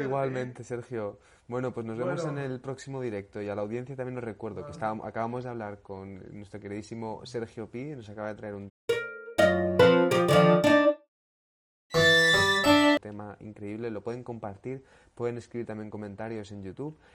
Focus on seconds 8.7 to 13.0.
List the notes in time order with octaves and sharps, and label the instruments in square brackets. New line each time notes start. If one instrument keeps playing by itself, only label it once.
[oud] A#4
F#2 F4 D#5
F3 C4 B4
F3 G4
D3 D#3 F3
D4 D#4
[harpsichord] E3 [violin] A6 B6
[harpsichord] G3
[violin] D4 [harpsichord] E5